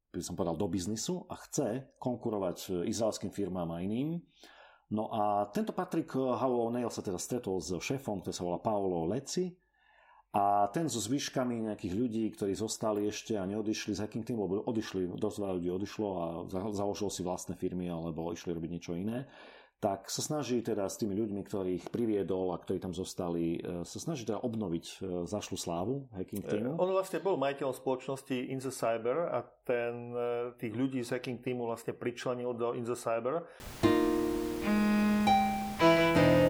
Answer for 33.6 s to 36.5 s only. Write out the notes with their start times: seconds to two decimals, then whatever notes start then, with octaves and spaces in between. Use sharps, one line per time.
33.83 A#3 D#4 F4
34.63 G#3
35.27 G5
35.78 E3 E4 B4
36.15 E2 B2 D4 D#4 C5